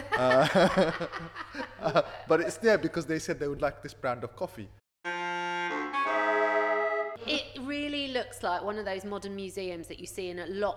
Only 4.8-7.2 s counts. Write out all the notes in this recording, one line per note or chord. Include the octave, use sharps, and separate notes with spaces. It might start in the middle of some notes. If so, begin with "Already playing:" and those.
F3
D2
C#4
G#2 G#4 E5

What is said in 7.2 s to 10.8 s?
It really looks like one of those modern museums that you see in a lot